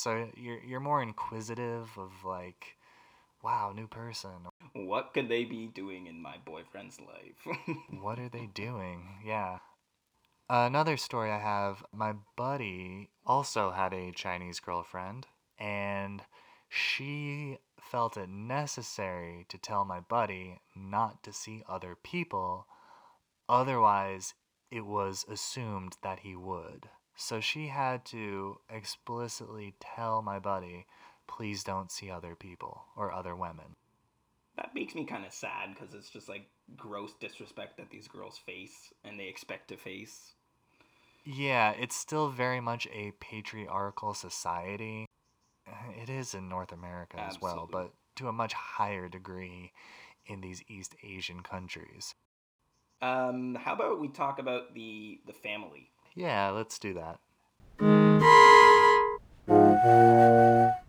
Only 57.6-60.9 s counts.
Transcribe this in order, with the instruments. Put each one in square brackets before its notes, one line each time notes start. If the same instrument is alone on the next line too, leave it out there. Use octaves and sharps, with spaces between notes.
[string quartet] D#3 G#3
G#4 A#4 B5 C6
[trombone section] G#2 F3 [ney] F#5
[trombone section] A#2